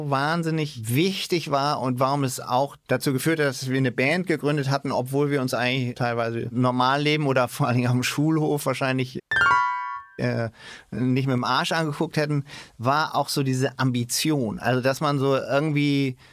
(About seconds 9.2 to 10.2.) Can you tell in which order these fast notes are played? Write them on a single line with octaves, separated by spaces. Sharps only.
A6 G6 F6 C#6 B5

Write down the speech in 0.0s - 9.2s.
wahnsinnig wichtig war und warum es auch dazu geführt hat, dass wir eine Band gegründet hatten, obwohl wir uns eigentlich teilweise normal leben oder vor allen Dingen am Schulhof wahrscheinlich